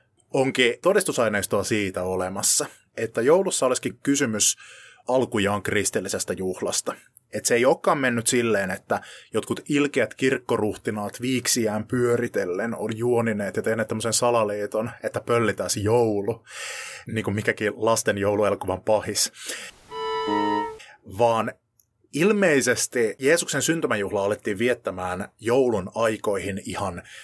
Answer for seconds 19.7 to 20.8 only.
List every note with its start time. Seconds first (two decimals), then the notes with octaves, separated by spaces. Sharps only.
19.93 A4 B5
20.27 G#2 A#5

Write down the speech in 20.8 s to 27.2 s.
vaan ilmeisesti Jeesuksen syntymäjuhla alettiin viettämään joulun aikoihin ihan